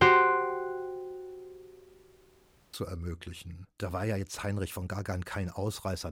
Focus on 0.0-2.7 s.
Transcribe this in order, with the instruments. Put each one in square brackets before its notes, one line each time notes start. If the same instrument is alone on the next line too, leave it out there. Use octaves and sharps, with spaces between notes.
[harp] F#4 G4 C5